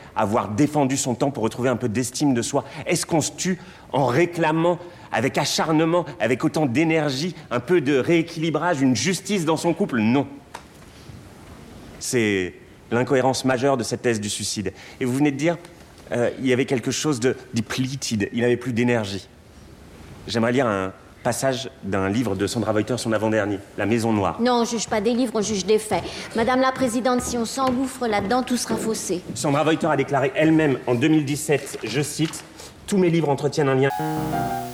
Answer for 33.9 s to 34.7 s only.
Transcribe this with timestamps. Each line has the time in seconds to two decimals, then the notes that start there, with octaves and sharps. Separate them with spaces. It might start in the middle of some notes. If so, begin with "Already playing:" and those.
Already playing: F#5 G#5
33.99 D#3
34.17 C2
34.33 B2 F5 G5
34.50 F5 G5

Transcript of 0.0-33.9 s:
avoir défendu son temps pour retrouver un peu d'estime de soi, est-ce qu'on se tue en réclamant avec acharnement, avec autant d'énergie, un peu de rééquilibrage, une justice dans son couple? Non. C'est l'incohérence majeure de cette thèse du suicide. Et vous venez de dire, euh, il y avait quelque chose de depleted, il n'avait plus d'énergie. J'aimerais lire un passage d'un livre de Sandra Reuter, son avant-dernier, La Maison Noire. Non, on juge pas des livres, on juge des faits. Madame la Présidente, si on s'engouffre là-dedans, tout sera faussé. Sandra Reuter a déclaré elle-même en 2017, je cite, Tous mes livres entretiennent un lien